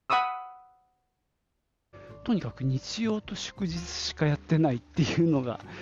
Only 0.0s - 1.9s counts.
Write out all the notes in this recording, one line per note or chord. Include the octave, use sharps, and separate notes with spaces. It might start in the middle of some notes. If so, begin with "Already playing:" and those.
F#5 B5 C#6 D#6 E6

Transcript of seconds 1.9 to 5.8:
とにかく日曜と祝日しかやってないっていうのが、